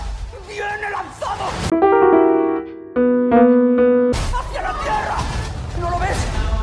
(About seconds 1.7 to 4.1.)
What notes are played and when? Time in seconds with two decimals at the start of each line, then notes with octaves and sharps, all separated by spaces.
1.72 E4
1.82 G4
1.92 A#4
2.02 F#4
2.13 E4
2.96 B3
3.31 A#3
3.36 B3
3.78 B3